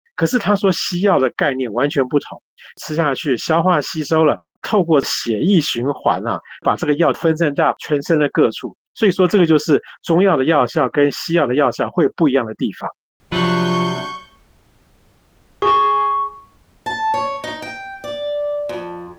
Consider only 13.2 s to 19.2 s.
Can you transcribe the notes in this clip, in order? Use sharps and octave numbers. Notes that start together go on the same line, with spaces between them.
C3 F3 F#3 D4 B4 C#6 G6
G#4 C#6
A5
C#5
D#4
G5
D5
F2